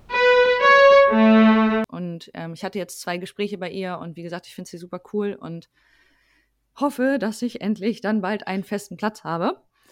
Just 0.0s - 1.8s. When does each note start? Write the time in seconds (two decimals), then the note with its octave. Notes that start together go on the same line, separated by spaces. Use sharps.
0.11 B4
0.61 C#5
1.10 A3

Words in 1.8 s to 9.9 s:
Und ähm, ich hatte jetzt zwei Gespräche bei ihr und wie gesagt, ich finde sie super cool und hoffe, dass ich endlich dann bald einen festen Platz habe.